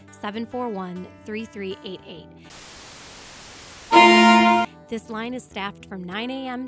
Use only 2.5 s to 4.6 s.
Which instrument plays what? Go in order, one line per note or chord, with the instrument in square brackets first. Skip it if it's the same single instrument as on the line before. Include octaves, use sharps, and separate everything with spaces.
[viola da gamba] A3 F4 [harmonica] A#4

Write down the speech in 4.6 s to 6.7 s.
This line is staffed from 9 a.m.